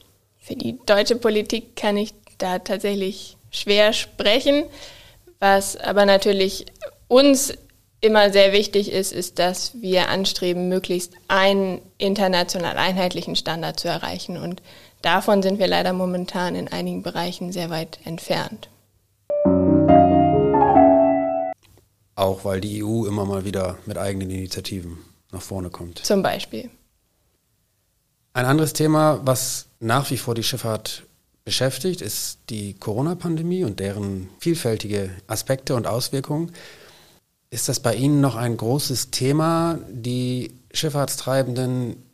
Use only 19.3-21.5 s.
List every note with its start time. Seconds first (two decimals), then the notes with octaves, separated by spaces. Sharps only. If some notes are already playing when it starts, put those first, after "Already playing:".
Already playing: D5
19.45 F#2
19.67 D#3
19.88 F#2 D#5 F5
20.10 D#3
20.33 C#2
20.53 C#4 A5
20.61 G#5
20.68 G5
20.75 C#4 E5 F#5